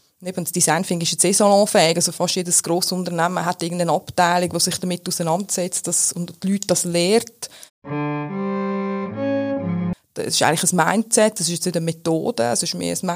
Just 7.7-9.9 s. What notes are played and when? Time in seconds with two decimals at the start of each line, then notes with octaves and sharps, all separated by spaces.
7.86 D3
8.31 G3 C5
9.10 A2 C#4
9.57 G#2 F3